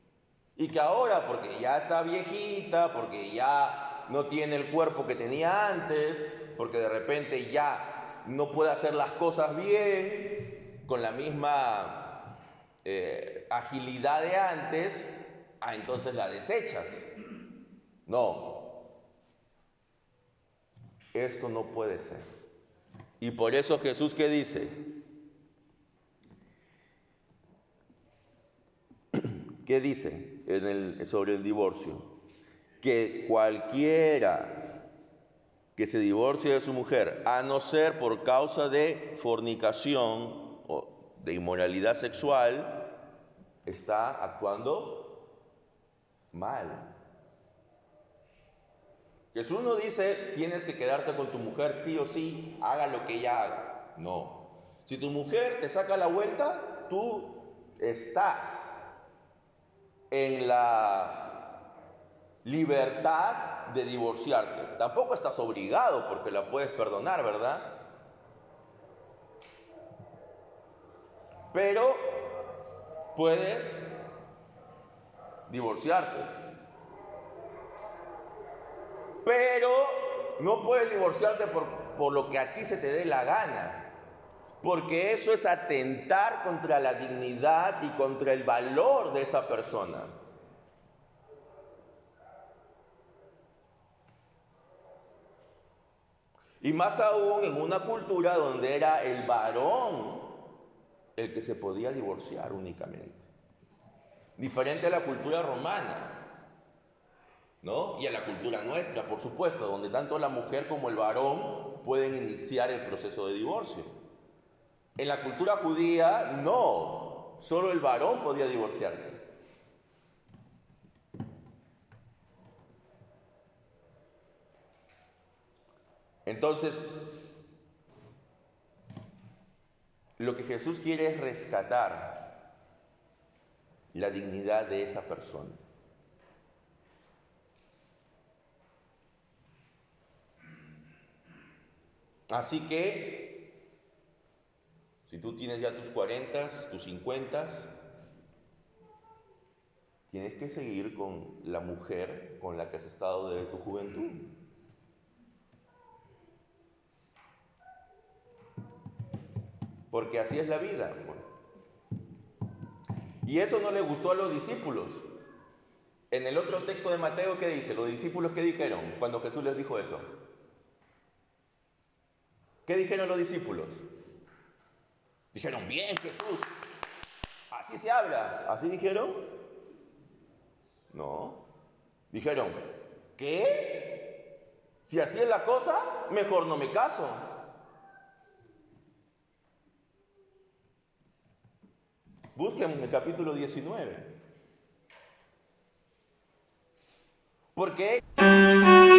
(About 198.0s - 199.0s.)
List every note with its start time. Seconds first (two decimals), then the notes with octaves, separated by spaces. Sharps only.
198.17 G3
198.64 F#4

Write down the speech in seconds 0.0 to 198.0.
y que ahora, porque ya está viejita, porque ya no tiene el cuerpo que tenía antes, porque de repente ya no puede hacer las cosas bien, con la misma eh, agilidad de antes, ah, entonces la desechas. No, esto no puede ser. Y por eso Jesús que dice, ¿qué dice sobre el divorcio? Que cualquiera que se divorcie de su mujer, a no ser por causa de fornicación o de inmoralidad sexual, está actuando mal. Jesús no dice, tienes que quedarte con tu mujer sí o sí, haga lo que ella haga. No. Si tu mujer te saca la vuelta, tú estás en la libertad de divorciarte. Tampoco estás obligado porque la puedes perdonar, ¿verdad? Pero puedes divorciarte. Pero no puedes divorciarte por, por lo que a ti se te dé la gana. Porque eso es atentar contra la dignidad y contra el valor de esa persona. Y más aún en una cultura donde era el varón el que se podía divorciar únicamente. Diferente a la cultura romana, ¿no? Y a la cultura nuestra, por supuesto, donde tanto la mujer como el varón pueden iniciar el proceso de divorcio. En la cultura judía, no, solo el varón podía divorciarse. Entonces, lo que Jesús quiere es rescatar la dignidad de esa persona. Así que, si tú tienes ya tus 40, tus 50, tienes que seguir con la mujer con la que has estado desde tu juventud. Porque así es la vida. Y eso no le gustó a los discípulos. En el otro texto de Mateo, ¿qué dice? Los discípulos, ¿qué dijeron cuando Jesús les dijo eso? ¿Qué dijeron los discípulos? Dijeron, bien Jesús, así se habla. ¿Así dijeron? No. Dijeron, ¿qué? Si así es la cosa, mejor no me caso. Busquen el capítulo 19. Porque